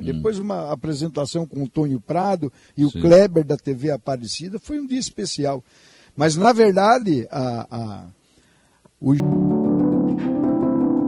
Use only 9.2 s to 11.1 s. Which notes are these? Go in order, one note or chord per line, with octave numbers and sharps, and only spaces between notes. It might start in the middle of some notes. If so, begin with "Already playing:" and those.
Already playing: D3 F#3
D3 F#3
F#3 A3
B3 D4
B3 D4
C4 E4
C4 E4
D4
C4 E4
C4 E4
B3 D4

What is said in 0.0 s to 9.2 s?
hum. depois uma apresentação com o Tonho Prado e o Kleber da TV Aparecida. Foi um dia especial. Mas, na verdade, a, a, os